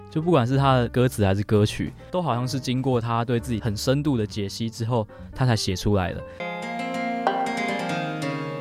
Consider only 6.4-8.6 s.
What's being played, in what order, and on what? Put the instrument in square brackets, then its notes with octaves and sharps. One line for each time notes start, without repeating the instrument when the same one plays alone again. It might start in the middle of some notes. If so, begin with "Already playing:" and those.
Already playing: [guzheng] F3 G#3
A#3
C4
A#3
[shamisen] G3
[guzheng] A#3
G#3
G3
F3
D#3
C#3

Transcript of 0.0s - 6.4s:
就不管是他的歌词还是歌曲，都好像是经过他对自己很深度的解析之后，他才写出来的。